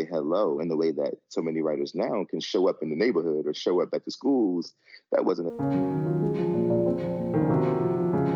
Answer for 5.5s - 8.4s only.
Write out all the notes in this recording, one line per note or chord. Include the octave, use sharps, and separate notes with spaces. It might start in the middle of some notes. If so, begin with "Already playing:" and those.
Already playing: A#3
C#3 C#4
F#3
D#3
F4
G#3
F3
A#2
A#2
C4
F3
A#2
D#3 F4
C#3
C3 F#4
C4
F3
F3
C#3 G#3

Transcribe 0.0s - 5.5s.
hello in the way that so many writers now can show up in the neighborhood or show up at the schools. That wasn't